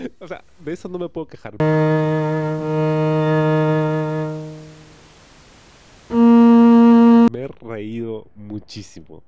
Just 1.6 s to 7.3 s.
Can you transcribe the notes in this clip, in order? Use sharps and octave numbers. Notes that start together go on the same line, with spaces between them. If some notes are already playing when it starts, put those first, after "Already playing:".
Already playing: D#3
D#3
A#3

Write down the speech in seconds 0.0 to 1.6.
o sea, de eso no me puedo quejar.